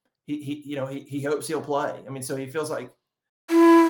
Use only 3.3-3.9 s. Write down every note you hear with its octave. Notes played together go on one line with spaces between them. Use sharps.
E4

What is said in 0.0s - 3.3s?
he, he, you know, he, he hopes he'll play. I mean, so he feels like